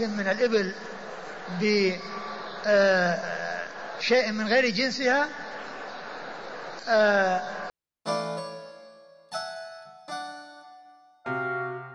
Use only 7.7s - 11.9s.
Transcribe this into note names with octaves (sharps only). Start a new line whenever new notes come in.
E3 A3 D4 E4 D5 F5
C#5
E5 F#5 G#5 A5
D4 F#5
C3 F#4 F5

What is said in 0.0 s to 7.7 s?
من الإبل آه، من غير جنسها آه،